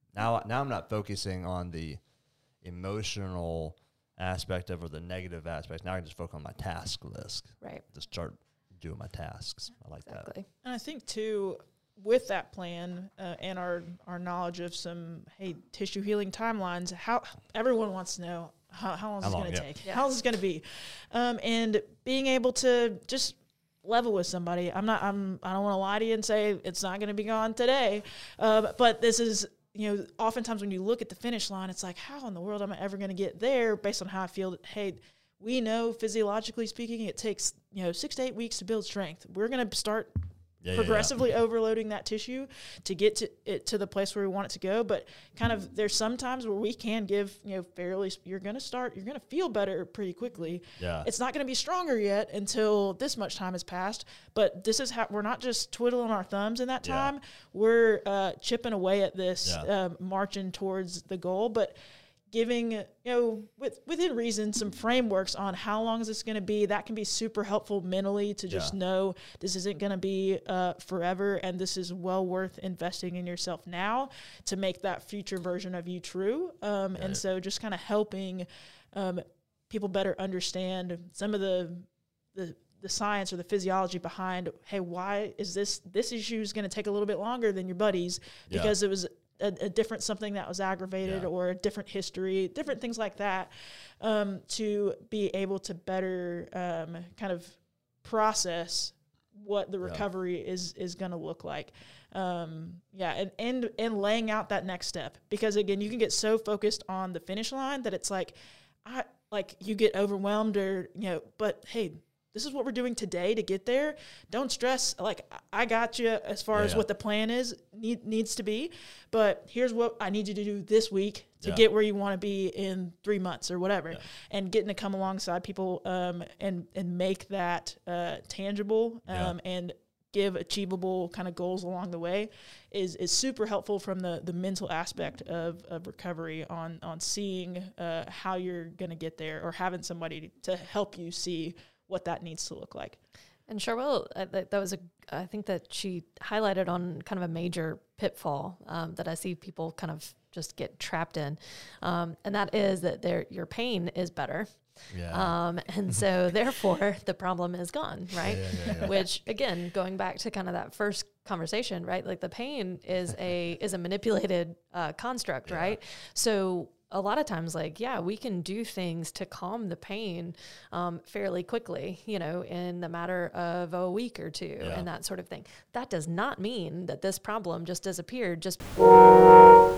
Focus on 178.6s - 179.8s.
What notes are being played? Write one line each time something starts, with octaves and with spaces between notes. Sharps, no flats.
E3 F#3 A#4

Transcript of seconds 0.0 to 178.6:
now now I'm not focusing on the emotional aspect of or the negative aspect now I can just focus on my task list right. to start doing my tasks. I like that. And I think too, with that plan uh, and our our knowledge of some hey tissue healing timelines, how everyone wants to know how, how long is How this going to yeah. take? Yeah. How long is this going to be? Um, and being able to just level with somebody. I'm not. I'm. I don't want to lie to you and say it's not going to be gone today. Um, but this is. You know, oftentimes when you look at the finish line, it's like, how in the world am I ever going to get there? Based on how I feel. Hey, we know physiologically speaking, it takes you know six to eight weeks to build strength. We're going to start Yeah, yeah, yeah. progressively overloading that tissue to get to it to the place where we want it to go. But kind of there's some times where we can give you know fairly. You're going to start. You're going to feel better pretty quickly. Yeah. It's not going to be stronger yet until this much time has passed. But this is how we're not just twiddling our thumbs in that Yeah. time. We're uh, chipping away at this, Yeah. um, marching towards the goal. But giving you know with within reason some frameworks on how long is this going to be that can be super helpful mentally to just Yeah. know this isn't going to be uh, forever and this is well worth investing in yourself now to make that future version of you true um, Right. and so just kind of helping um, people better understand some of the the the science or the physiology behind hey why is this this issue is going to take a little bit longer than your buddies Yeah. because it was a, a different something that was aggravated Yeah. or a different history different things like that um, to be able to better um, kind of process what the recovery is is going to look like. Um, yeah, and, and and laying out that next step because again, you can get so focused on the finish line that it's like, I like you get overwhelmed or you know. But hey, this is what we're doing today to get there. Don't stress. Like I got you as far Yeah, as yeah. what the plan is need, needs to be, but here's what I need you to do this week to Yeah. get where you want to be in three months or whatever, and getting to come alongside people um, and and make that uh, tangible Yeah. um, and give achievable kind of goals along the way is is super helpful from the the mental aspect of, of recovery on on seeing uh, how you're going to get there or having somebody to help you see what that needs to look like. And Charwell, uh, that, that was a, I think that she highlighted on kind of a major pitfall um, that I see people kind of just get trapped in. Um, and that is that their, your pain is better. Yeah. Um, and so therefore the problem is gone, right? Which again, going back to kind of that first conversation, right? Like the pain is a, is a manipulated uh, construct, right? So a lot of times like yeah we can do things to calm the pain um, fairly quickly you know in the matter of a week or two Yeah. and that sort of thing that does not mean that this problem just disappeared just